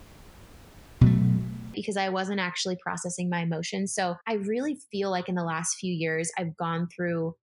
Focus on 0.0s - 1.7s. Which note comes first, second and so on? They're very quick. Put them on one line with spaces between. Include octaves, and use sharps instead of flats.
B2 F#3 A3